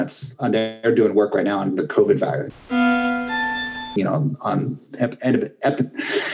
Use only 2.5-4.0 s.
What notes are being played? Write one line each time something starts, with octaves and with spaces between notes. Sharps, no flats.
B3 F5
A5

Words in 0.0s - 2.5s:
that's uh, they're doing work right now on the COVID virus.